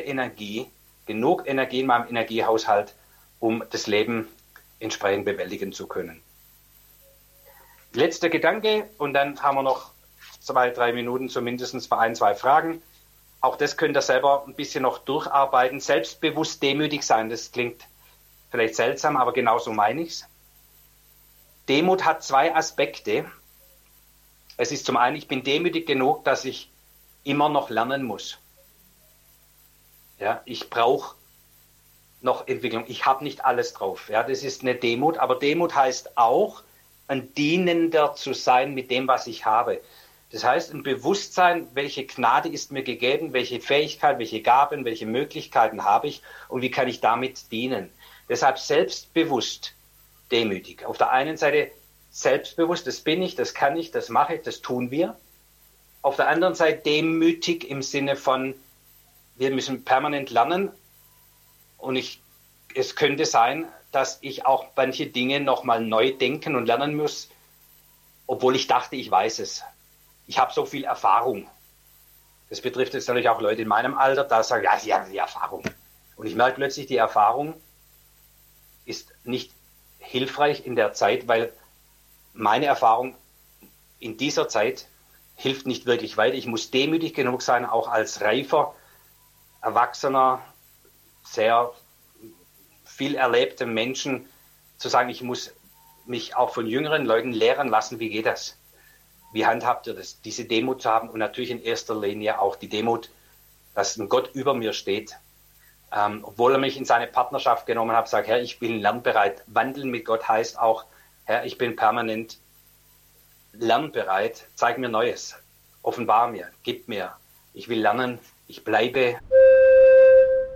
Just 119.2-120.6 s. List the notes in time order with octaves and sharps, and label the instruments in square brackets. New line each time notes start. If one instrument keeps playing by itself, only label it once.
[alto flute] C5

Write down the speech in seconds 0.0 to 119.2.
Energie, genug Energie in meinem Energiehaushalt, um das Leben entsprechend bewältigen zu können. Letzter Gedanke und dann haben wir noch zwei, drei Minuten zumindest für ein, zwei Fragen. Auch das könnt ihr selber ein bisschen noch durcharbeiten. Selbstbewusst demütig sein, das klingt Vielleicht seltsam, aber genauso meine ich's. Demut hat zwei Aspekte. Es ist zum einen, ich bin demütig genug, dass ich immer noch lernen muss. Ja, ich brauche noch Entwicklung. Ich habe nicht alles drauf. Ja, das ist eine Demut. Aber Demut heißt auch, ein Dienender zu sein mit dem, was ich habe. Das heißt, ein Bewusstsein, welche Gnade ist mir gegeben, welche Fähigkeit, welche Gaben, welche Möglichkeiten habe ich und wie kann ich damit dienen. Deshalb selbstbewusst demütig. Auf der einen Seite selbstbewusst, das bin ich, das kann ich, das mache ich, das tun wir. Auf der anderen Seite demütig im Sinne von, wir müssen permanent lernen und ich, es könnte sein, dass ich auch manche Dinge nochmal neu denken und lernen muss, obwohl ich dachte, ich weiß es. Ich habe so viel Erfahrung. Das betrifft jetzt natürlich auch Leute in meinem Alter, da sagen, ja, sie haben die Erfahrung. Und ich merke plötzlich, die Erfahrung ist nicht hilfreich in der Zeit, weil meine Erfahrung in dieser Zeit hilft nicht wirklich weiter. Ich muss demütig genug sein, auch als reifer, erwachsener, sehr viel erlebter Menschen zu sagen, ich muss mich auch von jüngeren Leuten lehren lassen, wie geht das? Wie handhabt ihr das? Diese Demut zu haben und natürlich in erster Linie auch die Demut, dass ein Gott über mir steht ähm, obwohl er mich in seine Partnerschaft genommen hat, sagt, Herr, ich bin lernbereit. Wandeln mit Gott heißt auch, Herr, ich bin permanent lernbereit. Zeig mir Neues. Offenbar mir. Gib mir. Ich will lernen. Ich bleibe